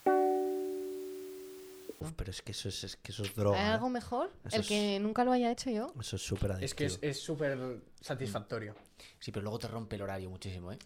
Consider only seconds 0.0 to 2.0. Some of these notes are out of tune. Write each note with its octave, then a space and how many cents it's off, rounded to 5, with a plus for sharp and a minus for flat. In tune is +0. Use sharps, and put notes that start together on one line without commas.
D4 +0 F#4 +25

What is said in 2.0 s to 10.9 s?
Puf, pero es que eso es, es que eso es droga. ¿Hay ¿eh? algo mejor? Eso el es- que nunca lo haya hecho yo. Eso es súper adictivo. Es que es es súper satisfactorio. Sí, pero luego te rompe el horario muchísimo, ¿eh?